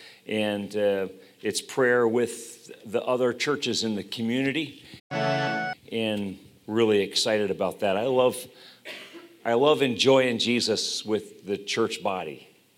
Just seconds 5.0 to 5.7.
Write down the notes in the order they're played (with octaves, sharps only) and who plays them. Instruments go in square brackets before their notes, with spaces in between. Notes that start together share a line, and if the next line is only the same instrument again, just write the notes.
[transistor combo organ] C#3 E3 A3 [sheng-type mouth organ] F#5